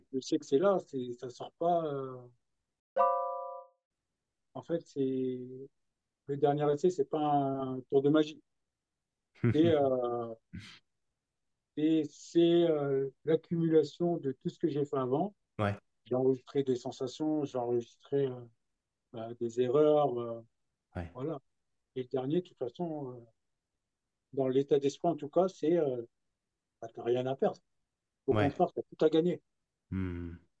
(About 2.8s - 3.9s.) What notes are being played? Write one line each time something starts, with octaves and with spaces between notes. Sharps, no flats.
C5 C#5 F5 B5 D6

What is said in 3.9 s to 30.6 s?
en fait, c'est le dernier essai, c'est pas un tour de magie. Et, euh, et c'est l'accumulation de tout ce que j'ai fait avant. Ouais, J'ai enregistré des sensations, j'ai enregistré bah, des erreurs, ouais, voilà. Et le dernier, de toute façon, dans l'état d'esprit en tout cas, c'est euh, bah, t'as rien à perdre. Au ouais. contraire, t'as tout à gagner. Hmm.